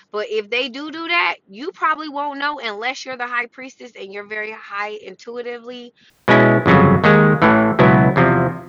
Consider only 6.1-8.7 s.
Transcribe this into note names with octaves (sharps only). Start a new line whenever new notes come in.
B2 G#3 C#4 E4
G1 F2 C#3 F#3
D#2 D#3 G#3
A1 A2 E3
C#2 B2 F#3 B3 E4
E2 C3 F3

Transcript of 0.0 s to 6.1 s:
But if they do do that, you probably won't know unless you're the high priestess and you're very high intuitively